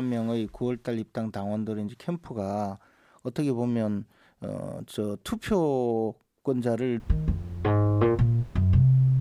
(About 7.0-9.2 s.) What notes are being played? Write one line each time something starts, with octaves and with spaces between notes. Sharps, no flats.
D#3
F2
G#2
A#2
A#2
F#2
C3